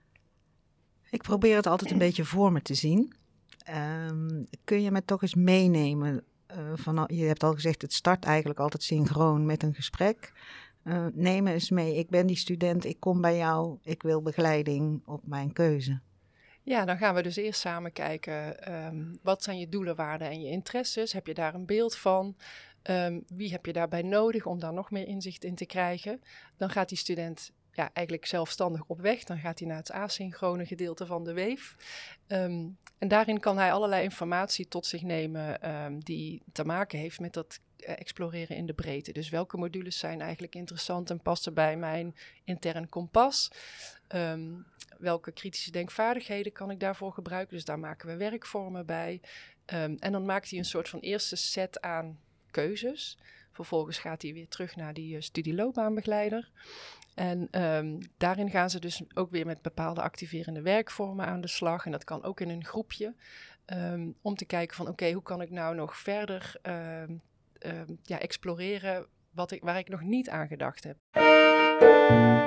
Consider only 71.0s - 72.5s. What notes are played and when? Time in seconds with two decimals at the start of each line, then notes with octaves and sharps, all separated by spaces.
71.16 D#4 A#4 D#5
71.81 D4 A4 B4 F#5
72.10 A#2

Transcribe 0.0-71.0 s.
Ik probeer het altijd een beetje voor me te zien. Ehm, kun je me toch eens meenemen? Uh, van, je hebt al gezegd, het start eigenlijk altijd synchroon met een gesprek. Uh, neem eens mee. Ik ben die student, ik kom bij jou, ik wil begeleiding op mijn keuze. Ja, dan gaan we dus eerst samen kijken, um, wat zijn je doelen, waarden en je interesses? Heb je daar een beeld van? Um, wie heb je daarbij nodig om daar nog meer inzicht in te krijgen? Dan gaat die student ja, eigenlijk zelfstandig op weg. Dan gaat hij naar het asynchrone gedeelte van de weef. Um, en daarin kan hij allerlei informatie tot zich nemen um, die te maken heeft met dat uh, exploreren in de breedte. Dus welke modules zijn eigenlijk interessant en passen bij mijn intern kompas? Um, welke kritische denkvaardigheden kan ik daarvoor gebruiken? Dus daar maken we werkvormen bij. En dan maakt hij een soort van eerste set aan keuzes. Vervolgens gaat hij weer terug naar die uh, studieloopbaanbegeleider. En um, daarin gaan ze dus ook weer met bepaalde activerende werkvormen aan de slag. En dat kan ook in een groepje. Um, om te kijken van oké, hoe kan ik nou nog verder um, ja, exploreren wat ik, waar ik nog niet aan gedacht heb.